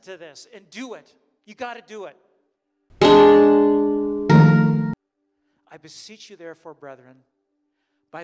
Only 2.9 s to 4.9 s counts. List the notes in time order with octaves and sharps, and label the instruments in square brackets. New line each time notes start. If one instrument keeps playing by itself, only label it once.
[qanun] G#3 D4
[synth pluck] D#3 F3 A3 [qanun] A#4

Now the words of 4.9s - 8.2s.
I beseech you, therefore, brethren, by